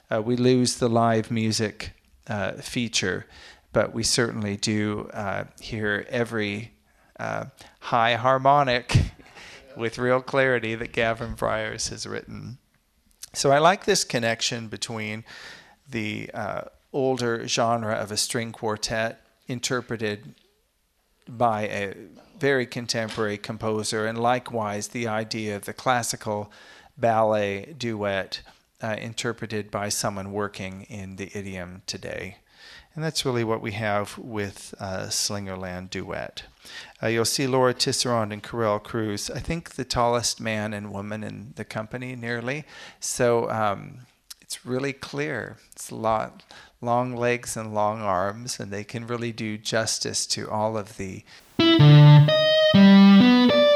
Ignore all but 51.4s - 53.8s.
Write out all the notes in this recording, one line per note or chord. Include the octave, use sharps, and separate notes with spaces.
E4
D3
D#5
G3
B3
D5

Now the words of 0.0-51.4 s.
Uh, we lose the live music uh, feature but we certainly do uh, hear every uh, high harmonic with real clarity that Gavin Bryars has written. So I like this connection between the uh, older genre of a string quartet interpreted by a very contemporary composer, and likewise the idea of the classical ballet duet uh, interpreted by someone working in the idiom today. And that's really what we have with uh, Slingerland Duet. Uh, you'll see Laura Tisserand and Karel Cruz, I think the tallest man and woman in the company, nearly. So um, it's really clear. It's a lot, long legs and long arms, and they can really do justice to all of the